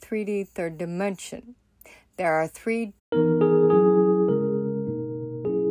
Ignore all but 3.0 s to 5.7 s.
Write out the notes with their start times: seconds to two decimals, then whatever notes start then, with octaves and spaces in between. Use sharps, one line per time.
3.12 E3 B3 D#4 A#4
3.41 G#4
3.70 F#3 C#4 E4 G#4
4.28 C#3 G#3 C#4 A#4
4.87 B2 A#3 D#4
5.44 F#3 C#4 E4 G#4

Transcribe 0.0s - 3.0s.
3D third dimension. There are three